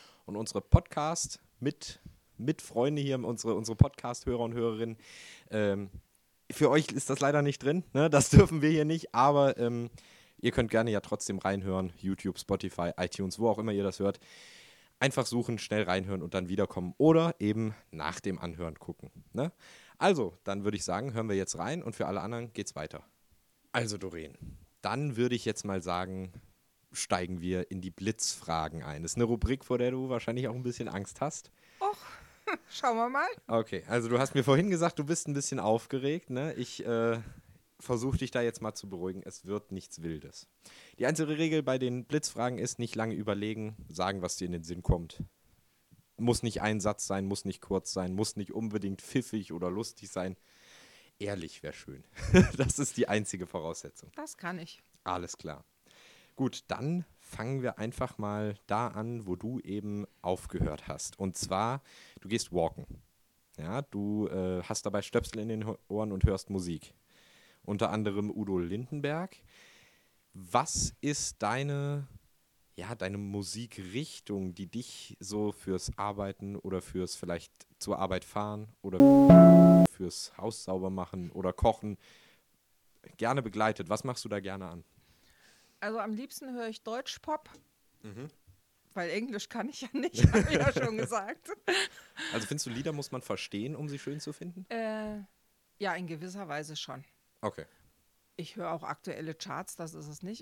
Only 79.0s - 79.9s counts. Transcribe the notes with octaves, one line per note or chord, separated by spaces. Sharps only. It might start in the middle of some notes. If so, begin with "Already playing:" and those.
Already playing: C#4
F3 E5